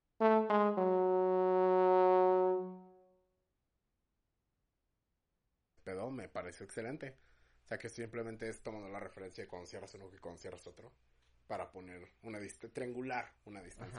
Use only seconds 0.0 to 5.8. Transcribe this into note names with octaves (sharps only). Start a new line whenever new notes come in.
A3
G#3
F#3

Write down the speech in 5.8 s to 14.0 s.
pedo, me pareció excelente. O sea que simplemente es tomando la referencia de cuando cierras uno que cuando cierras otro. Para poner una distancia, triangular una distancia.